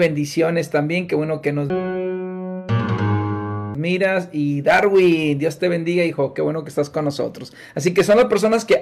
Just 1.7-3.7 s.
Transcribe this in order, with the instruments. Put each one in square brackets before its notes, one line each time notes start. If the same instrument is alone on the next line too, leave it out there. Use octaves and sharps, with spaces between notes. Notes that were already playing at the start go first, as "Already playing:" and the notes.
Already playing: [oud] F#3
A#2
G#2
F#2
G#2